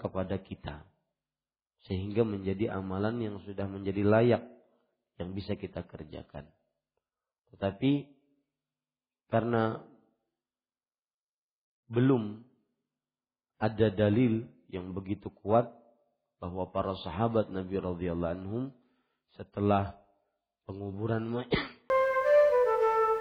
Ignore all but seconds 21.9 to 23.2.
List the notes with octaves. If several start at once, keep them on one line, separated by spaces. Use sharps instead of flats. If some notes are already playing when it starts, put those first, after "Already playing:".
Already playing: C5
D5
B4
A4
A4